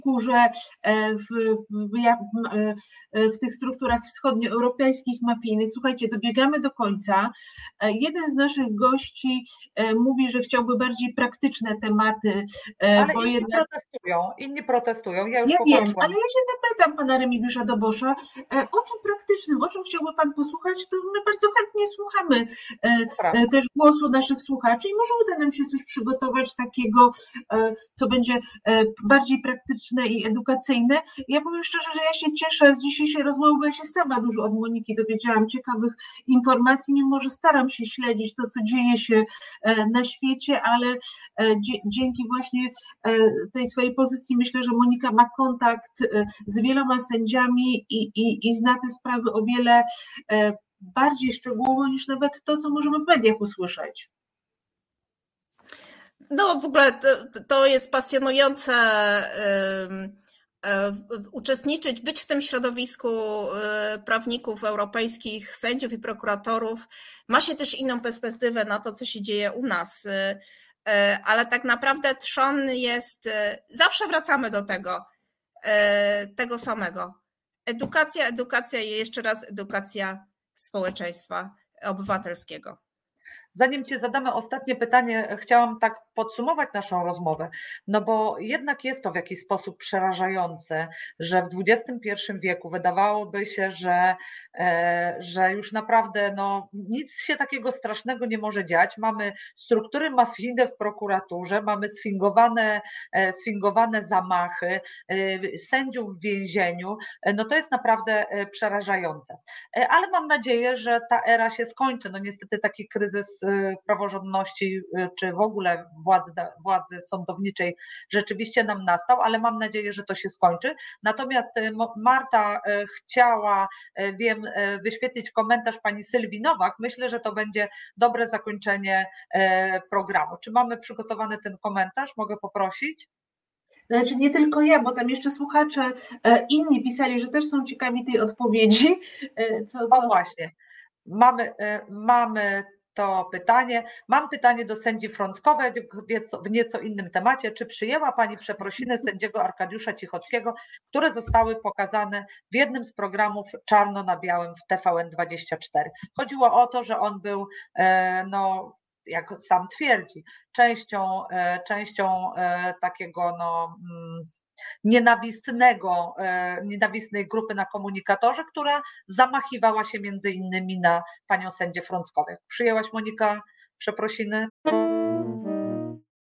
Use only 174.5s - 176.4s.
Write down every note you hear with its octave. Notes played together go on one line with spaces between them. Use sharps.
D#4
A3 E4
A3
A#2
A3
G3 D#4
A#2